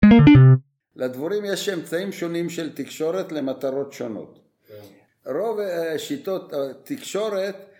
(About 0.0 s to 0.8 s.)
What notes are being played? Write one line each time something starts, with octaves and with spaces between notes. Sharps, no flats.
G#3
A#3
D3
D4
C3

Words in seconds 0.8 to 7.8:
לדבורים יש אמצעים שונים של תקשורת למטרות שונות. כן. רוב אה, שיטות התקשורת